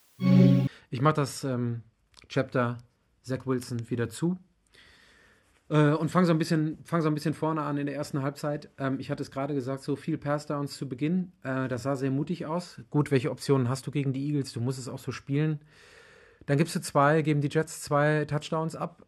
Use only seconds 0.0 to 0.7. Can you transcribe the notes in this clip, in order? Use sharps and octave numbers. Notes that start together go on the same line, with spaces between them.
C3 F#3 C#4 C#6